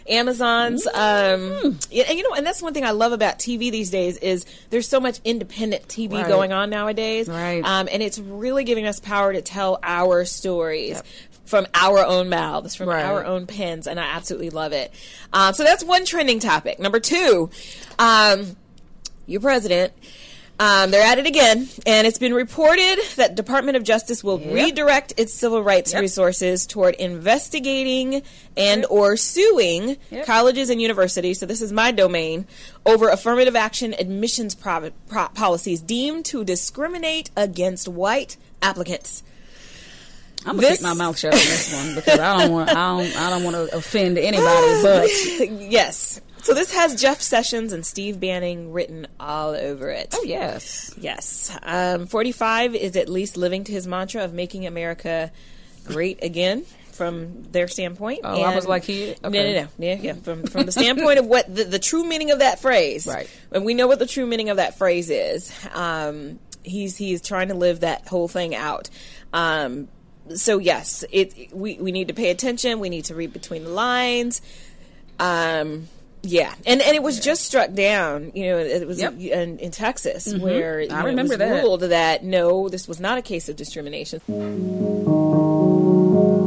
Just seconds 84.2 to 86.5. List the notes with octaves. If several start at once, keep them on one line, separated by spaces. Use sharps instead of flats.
G#2
F#3
G#2
D#3
D#3
F#3
F#3
G#2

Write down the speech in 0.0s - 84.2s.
Amazon's, um, yeah, and you know, and that's one thing I love about TV these days is there's so much independent TV Right. going on nowadays. Right. Um, and it's really giving us power to tell our stories. From our own mouths, from Right. our own pens, and I absolutely love it. Um, so that's one trending topic. Number two, um, your president. Um, they're at it again, and it's been reported that Department of Justice will redirect its civil rights Yep. resources toward investigating and or suing Yep. colleges and universities. So this is my domain over affirmative action admissions prov- pro- policies deemed to discriminate against white applicants. I'm gonna This- keep my mouth shut on this one because I don't want I don't I don't want to offend anybody. But yes. So this has Jeff Sessions and Steve Bannon written all over it. oh yes, Yes. Um, 45 is at least living to his mantra of making America great again from their standpoint. Oh, I was like, he- No, no, no. Yeah, yeah. From, from the standpoint of what the, the true meaning of that phrase. Right. And we know what the true meaning of that phrase is. Um, he's, he's trying to live that whole thing out. Um, so yes, it, we, we need to pay attention. We need to read between the lines. Um, yeah, and and it was just struck down. You know, it was Yep. Mm-hmm. in, in Texas where you I know, remember it was that. ruled that no, this was not a case of discrimination.